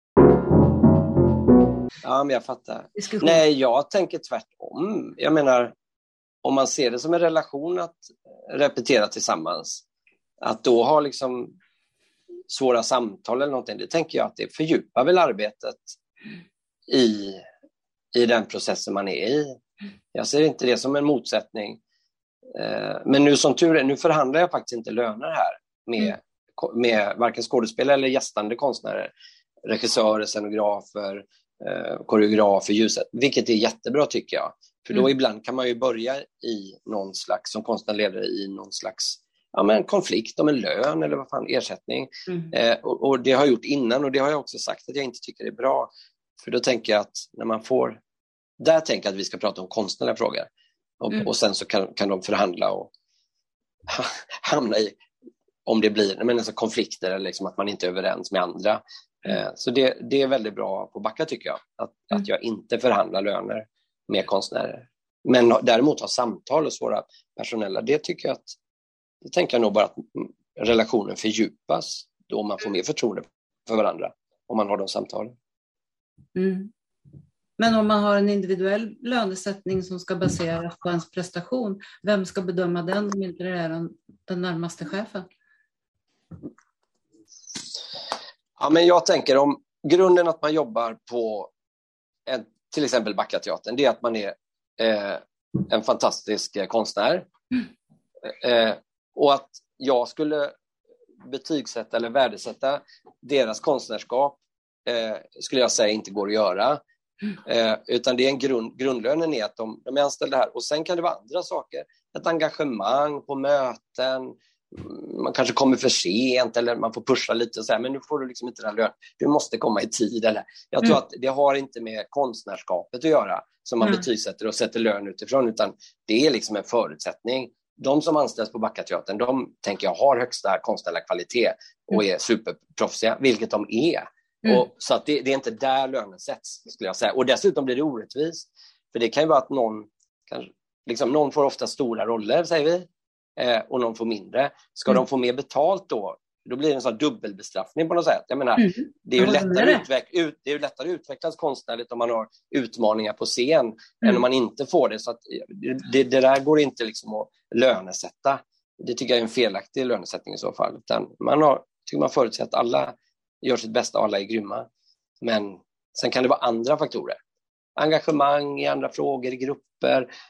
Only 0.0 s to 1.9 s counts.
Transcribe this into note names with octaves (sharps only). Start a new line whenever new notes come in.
C#2 C#3 F#3 B3 F4
F1 F2 D#3 G#3 C#4
F#2 D#3 A#3
F1 F2 F3
B1 B2 F#3 B3 F#4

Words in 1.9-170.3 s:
Ja, men jag fattar. Diskussion. Nej, jag tänker tvärtom. Jag menar, om man ser det som en relation att repetera tillsammans, att då har liksom svåra samtal eller någonting, det tänker jag att det fördjupar väl arbetet i, i den processen man är i. Jag ser inte det som en motsättning. Eh, men nu som tur är, nu förhandlar jag faktiskt inte löner här med, med varken skådespelare eller gästande konstnärer, regissörer, scenografer, eh, koreografer, ljuset, vilket är jättebra tycker jag. För då mm. ibland kan man ju börja i någon slags, som konstnärledare i någon slags ja, men konflikt om en lön eller vad fan, ersättning. Mm. Eh, och, och, det har jag gjort innan och det har jag också sagt att jag inte tycker är bra. För då tänker jag att när man får, där tänker jag att vi ska prata om konstnärliga frågor. Och, mm. och sen så kan, kan de förhandla och hamna i, om det blir men alltså konflikter eller liksom att man inte är överens med andra. Mm. Eh, så det, det är väldigt bra på Backa tycker jag, att, mm. att jag inte förhandlar löner med konstnärer. Men däremot ha samtal och svåra personella, det tycker jag att det tänker jag nog bara att relationen fördjupas då man får mer förtroende för varandra, om man har de samtalen. Mm. Men om man har en individuell lönesättning som ska baseras på ens prestation, vem ska bedöma den om inte det är den, den närmaste chefen? Ja, men jag tänker om grunden att man jobbar på en, till exempel Backateatern, det är att man är eh, en fantastisk eh, konstnär. Mm. Eh, och att jag skulle betygsätta eller värdesätta deras konstnärskap eh, skulle jag säga inte går att göra. Eh, utan det är en grund, grundlönen är att de, de är anställda här. Och sen kan det vara andra saker. Ett engagemang på möten, man kanske kommer för sent eller man får pusha lite och säga men nu får du liksom inte den lön. Du måste komma i tid. Eller, jag tror mm. att det har inte med konstnärskapet att göra som man mm. betygsätter och sätter lön utifrån utan det är liksom en förutsättning de som anställs på Backateatern, de tänker jag har högsta konstnärliga kvalitet och mm. är superproffsiga, vilket de är. Mm. Och, så att det, det, är inte där lönen sätts, skulle jag säga. Och dessutom blir det orättvist. För det kan ju vara att någon, kanske, liksom, någon får ofta stora roller, säger vi, eh, och någon får mindre. Ska mm. de få mer betalt då, då blir det en sån dubbelbestraffning på något sätt. Jag menar, mm. det, är ju lättare utveck ut, det är lättare att utvecklas konstnärligt om man har utmaningar på scen mm. än om man inte får det. Så det, det, där går inte liksom att lönesätta. Det tycker jag är en felaktig lönesättning i så fall. Utan man har, tycker man förutsätter att alla gör sitt bästa och alla är grymma. Men sen kan det vara andra faktorer. Engagemang i andra frågor, i grupper,